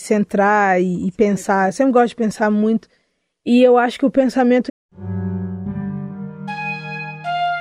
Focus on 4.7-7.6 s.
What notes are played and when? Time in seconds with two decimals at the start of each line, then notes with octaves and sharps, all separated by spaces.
4.94 G2 F#3
5.66 D3 G3
6.13 D#3
6.47 G#5
7.24 F5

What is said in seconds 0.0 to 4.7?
centrar e, e pensar. Eu sempre gosto de pensar muito. E eu acho que o pensamento